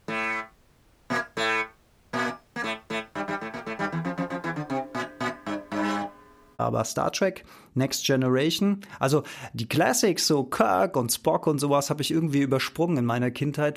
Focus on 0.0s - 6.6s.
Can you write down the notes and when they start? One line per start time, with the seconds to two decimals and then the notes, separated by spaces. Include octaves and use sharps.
0.08 A2 A3
1.10 A#2 A#3
1.37 A2 A3
2.13 A#2 A#3
2.56 A#3
2.64 A2 A3
2.90 A2 A3
3.15 G2 G3
3.28 G2 G3
3.41 A2 A3
3.54 A#2 A#3
3.66 A2 A3
3.79 G2 G3
3.92 E2 E3
4.05 F2 F3
4.18 F2 F3
4.30 F2 F3
4.44 E2 E3
4.56 D3
4.70 C3
4.95 A#2
5.20 A#2
5.46 G2
5.72 G2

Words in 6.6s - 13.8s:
aber Star Trek, Next Generation, also die Classics, so Kirk und Spock und sowas, habe ich irgendwie übersprungen in meiner Kindheit,